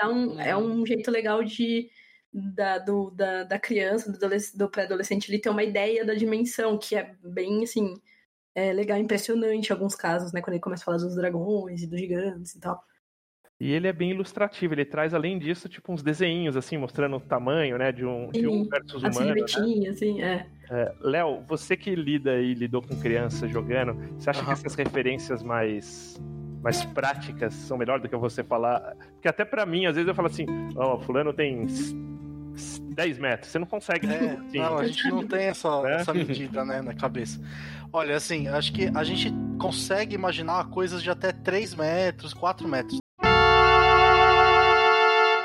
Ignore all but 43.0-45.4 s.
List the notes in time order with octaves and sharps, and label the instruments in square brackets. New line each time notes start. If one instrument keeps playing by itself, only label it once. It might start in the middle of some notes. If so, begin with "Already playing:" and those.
[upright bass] B1 F2 [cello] F#4 [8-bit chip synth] A4 F5